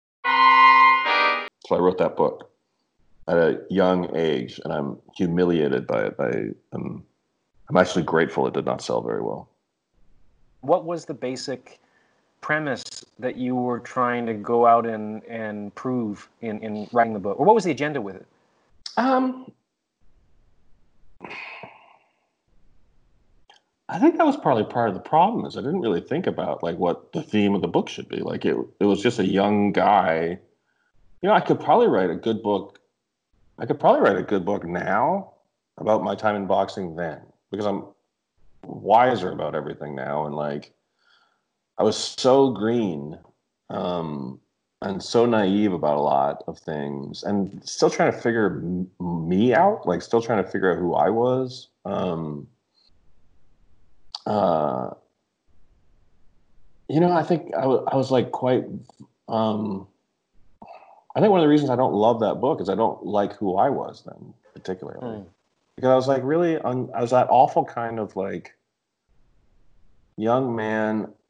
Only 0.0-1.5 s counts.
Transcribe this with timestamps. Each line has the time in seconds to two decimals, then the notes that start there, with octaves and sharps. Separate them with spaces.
0.25 C3 B4 A#5 C6
1.05 B3 D4 D#4 G4 G#4 A#4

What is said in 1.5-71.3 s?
so I wrote that book at a young age, and I'm humiliated by it. By um, I'm actually grateful it did not sell very well. What was the basic premise that you were trying to go out and, and prove in, in writing the book, or what was the agenda with it? Um, I think that was probably part of the problem. Is I didn't really think about like what the theme of the book should be. Like it, it was just a young guy You know, I could probably write a good book. I could probably write a good book now about my time in boxing then because I'm wiser about everything now and like I was so green um, and so naive about a lot of things and still trying to figure m- me out like still trying to figure out who I was um, uh, you know I think I, w- I was like quite um, I think one of the reasons I don't love that book is I don't like who I was then particularly. Mm because I was like really un- I was that awful kind of like young man